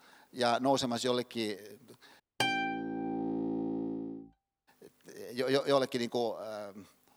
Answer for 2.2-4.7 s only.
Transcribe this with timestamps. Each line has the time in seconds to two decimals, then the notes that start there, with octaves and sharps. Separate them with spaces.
2.40 A1 G5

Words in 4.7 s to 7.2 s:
jo, jollekin niin kuin, äh,